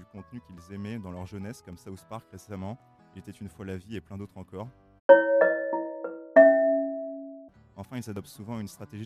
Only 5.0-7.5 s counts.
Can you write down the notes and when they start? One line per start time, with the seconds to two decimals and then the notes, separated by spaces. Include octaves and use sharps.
5.09 E4 C#5
5.41 B4 D#5
5.73 E4
6.04 B4
6.36 C#4 E5